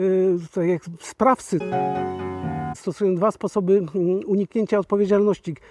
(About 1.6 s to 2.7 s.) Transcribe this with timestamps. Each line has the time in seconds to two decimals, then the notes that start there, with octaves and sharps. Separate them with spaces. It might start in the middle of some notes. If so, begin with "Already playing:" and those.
Already playing: F#3 G#4 G#5
1.71 C#3 F#4 F#5
1.95 F#2 F#4 F#5
2.19 F#2
2.43 D#2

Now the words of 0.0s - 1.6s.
tak jak sprawcy